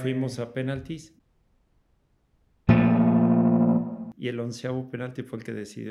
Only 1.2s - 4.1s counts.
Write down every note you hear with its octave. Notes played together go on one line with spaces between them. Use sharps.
A#2 F3 A3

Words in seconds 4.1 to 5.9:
y el onceavo penalti fue el que decidió